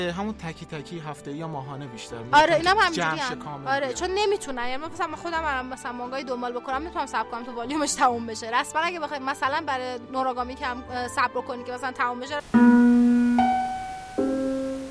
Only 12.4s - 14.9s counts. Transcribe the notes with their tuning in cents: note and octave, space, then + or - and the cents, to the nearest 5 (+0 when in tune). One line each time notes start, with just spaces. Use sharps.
B3 -40
F#5 +30
C4 +30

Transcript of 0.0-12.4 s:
همون تکی تکی هفته یا ماهانه بیشتر آره اینم جمع همینجوری شه هم. کامل آره. چون نمی‌تونن یعنی مثلا خودم مثلا مانگای دنبال بکنم می‌تونم صبر کنم تا والیومش تموم بشه رسما اگه بخواید مثلا برای نوراگامی که هم صبر کنی که مثلا تموم بشه